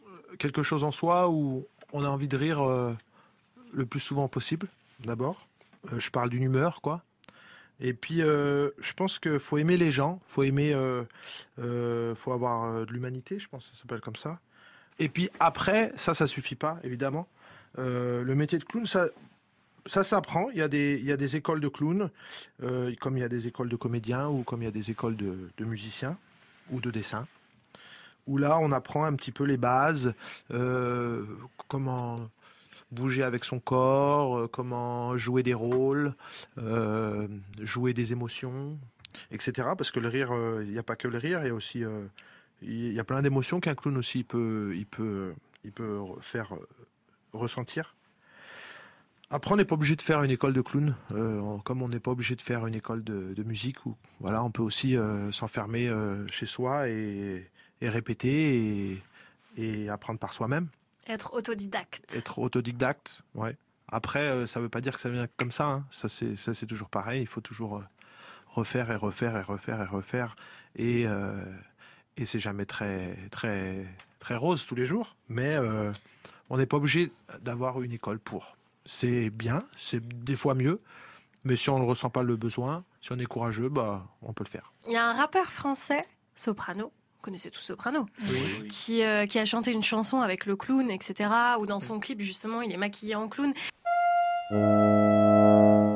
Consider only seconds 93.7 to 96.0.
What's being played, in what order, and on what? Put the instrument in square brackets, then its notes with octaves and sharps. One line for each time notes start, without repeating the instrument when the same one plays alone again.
[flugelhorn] F5
[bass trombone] G#2 [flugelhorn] E5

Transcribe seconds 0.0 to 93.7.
quelque chose en soi où on a envie de rire euh, le plus souvent possible. D'abord, Euh, je parle d'une humeur quoi. Et puis je pense que faut aimer les gens, faut aimer, faut avoir de l'humanité, je pense que ça s'appelle comme ça. Et puis après, ça, ça suffit pas, évidemment. Le métier de clown, ça, ça s'apprend. Il y a des, il y a des écoles de clown, euh, comme il y a des écoles de comédiens ou comme il y a des écoles de, de musiciens ou de dessin. Où là, on apprend un petit peu les bases, euh, comment bouger avec son corps, euh, comment jouer des rôles, euh, jouer des émotions, etc. Parce que le rire, euh, il n'y a pas que le rire, il y a aussi, euh, il y a plein d'émotions qu'un clown aussi peut, il peut, il peut faire ressentir. Après, on n'est pas obligé de faire une école de clown, euh, comme on n'est pas obligé de faire une école de, musique. Ou voilà, on peut aussi s'enfermer chez soi et, et répéter et, et apprendre par soi-même, Être autodidacte. être autodidacte. Ouais. Après, euh, ça veut pas dire que ça vient comme ça. hein. Ça c'est toujours pareil. Il faut toujours euh, refaire et refaire et refaire et refaire et euh, et c'est jamais très très très rose tous les jours. Mais euh, on n'est pas obligé d'avoir une école pour. C'est bien, c'est des fois mieux. Mais si on ne ressent pas le besoin, si on est courageux, bah on peut le faire. Il y a un rappeur français, Soprano, connaissez tous Soprano, qui, euh, qui a chanté une chanson avec le clown, etc. Où dans son clip, justement, il est maquillé en clown.